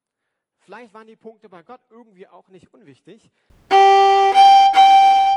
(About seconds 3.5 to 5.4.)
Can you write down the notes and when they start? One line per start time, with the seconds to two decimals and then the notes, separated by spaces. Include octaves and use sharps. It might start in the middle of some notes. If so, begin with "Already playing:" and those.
3.71 G4
4.34 G5
4.74 G5